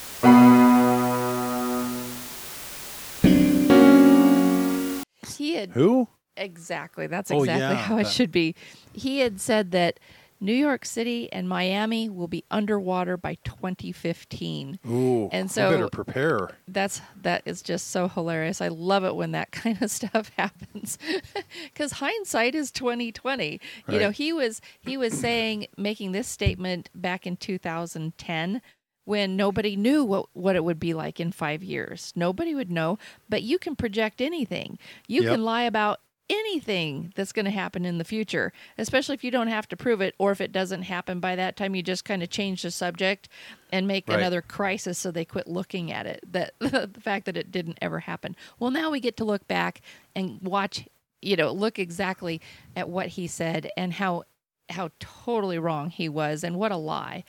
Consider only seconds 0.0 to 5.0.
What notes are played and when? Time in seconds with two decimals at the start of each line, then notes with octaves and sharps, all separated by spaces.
0.23 B2 B3 F#5 B5 C7
3.24 F#3 C4 D4
3.70 A#3 C#4 F#4